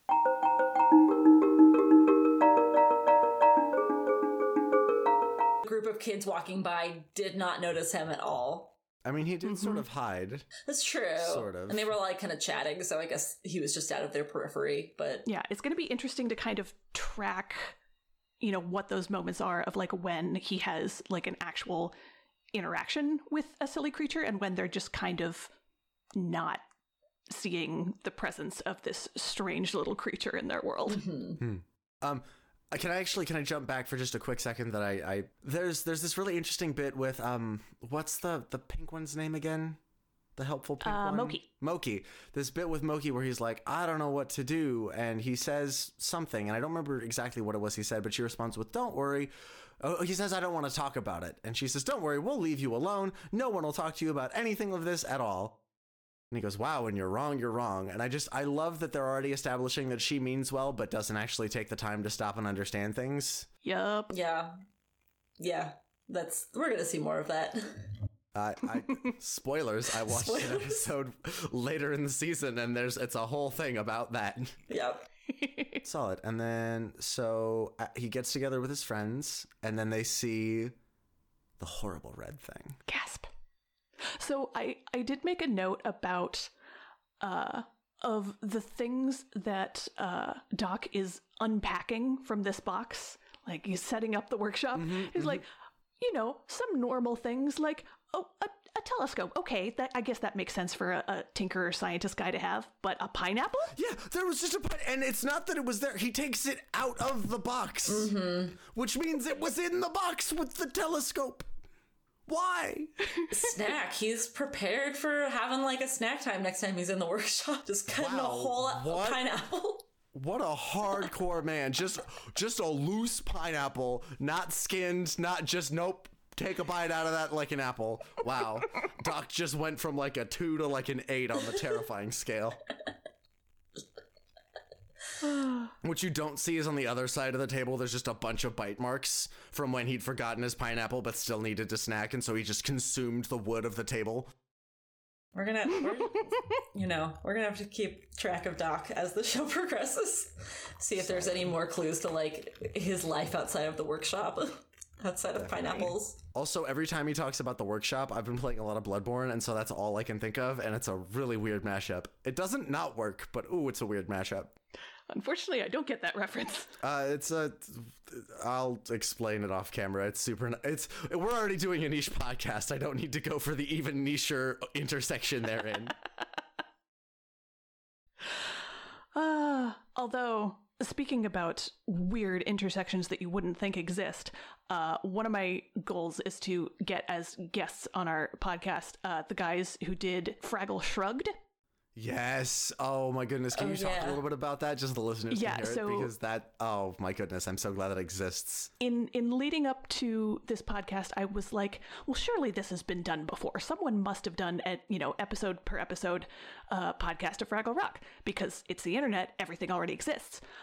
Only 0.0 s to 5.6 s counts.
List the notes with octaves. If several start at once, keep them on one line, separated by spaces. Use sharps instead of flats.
G5 A#5
C5
G5 A#5
C5
G5 A#5
D#4
G4 A#4
D#4
G4 A#4
D#4
G4 A#4
D#4
G4 A#4
A#4
D5 F5 A#5
A#4
D5 F5 A#5
A#4
D5 F5 A#5
A#4
D5 F5 A#5
D4
G#4 C5
D4
G#4 C5
D4
G#4 C5
D4
G#4 C5
A#4
F5 A#5
A#4
F5 A#5